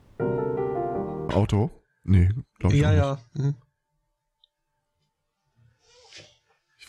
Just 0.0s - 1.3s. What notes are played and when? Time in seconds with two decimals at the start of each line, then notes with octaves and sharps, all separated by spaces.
0.20 D2 C3 G3 A#4
0.38 A4
0.57 G4
0.75 F4
0.94 D#2 D#3 G3 G4